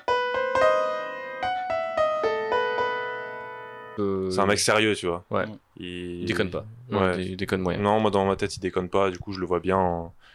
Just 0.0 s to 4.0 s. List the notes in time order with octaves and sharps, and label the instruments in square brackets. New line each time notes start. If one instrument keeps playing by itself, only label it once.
[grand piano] B4
C5
C5
D#5
F#5
E5
D#5
A4
B4
B4